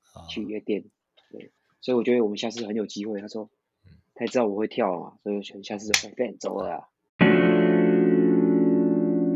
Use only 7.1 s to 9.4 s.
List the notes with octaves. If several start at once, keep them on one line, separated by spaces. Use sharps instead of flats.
F3 A3 C#4 D4 F#4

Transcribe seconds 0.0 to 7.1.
去约店，对，所以我觉得我们下次很有机会。她说。他知道我会跳嘛，所以我下次就快点走了啦，